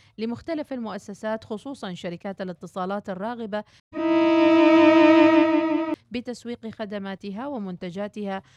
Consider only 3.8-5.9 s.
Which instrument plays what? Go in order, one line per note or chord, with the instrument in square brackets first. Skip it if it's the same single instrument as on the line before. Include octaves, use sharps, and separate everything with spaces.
[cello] D#4 E4